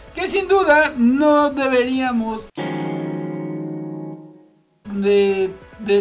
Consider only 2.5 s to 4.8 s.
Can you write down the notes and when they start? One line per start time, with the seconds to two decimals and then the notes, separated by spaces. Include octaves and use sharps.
2.57 D#3 F3 F#3 G#3 C#4 D#4